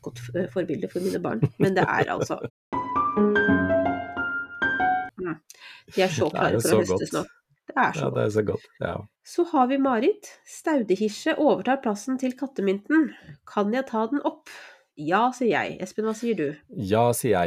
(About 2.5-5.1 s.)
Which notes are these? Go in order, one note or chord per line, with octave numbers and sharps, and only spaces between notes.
B5
D6
G#3
G6
F#2
E5
F5
F6
G6
F#5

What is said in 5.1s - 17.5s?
mm, De er så klare for å høstes høste godt. Det er så Ja, det er så godt. Ja. Så har vi Marit. Staudehirse overtar plassen til kattemynten. Kan jeg ta den opp? Ja, sier jeg. Espen, hva sier du? Ja, sier